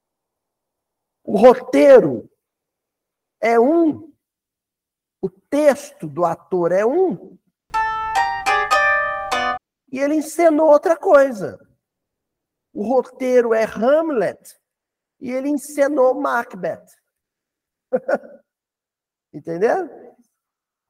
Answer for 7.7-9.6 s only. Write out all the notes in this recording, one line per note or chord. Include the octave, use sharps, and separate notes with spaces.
A4
G4 A#5
G4 G#4 D5
D5 D#5 G5 D#6
B3 F4 D5 D#5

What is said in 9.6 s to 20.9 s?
e ele encenou outra coisa. O roteiro é Hamlet e ele encenou Macbeth. Entendeu?